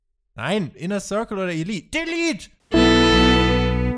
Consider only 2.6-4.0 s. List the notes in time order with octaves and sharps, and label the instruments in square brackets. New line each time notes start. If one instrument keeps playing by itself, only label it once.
[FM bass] B1 [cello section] B3 [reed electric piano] E4 [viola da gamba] A4
[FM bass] B1